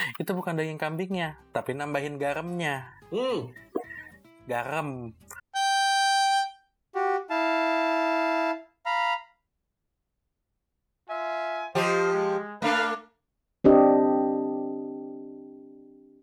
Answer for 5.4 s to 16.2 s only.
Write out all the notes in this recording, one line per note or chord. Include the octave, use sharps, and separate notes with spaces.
G5
F#4 G4
E4 F5 A5
F5 A#5 B5
F4 E5 G#5
F3 G4 C5 D#5
G#3
A3 A#3 D4 B4 F5
C4 D4 G4 D#5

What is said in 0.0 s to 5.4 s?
itu bukan daging kambingnya, tapi nambahin garamnya. hmm Garam.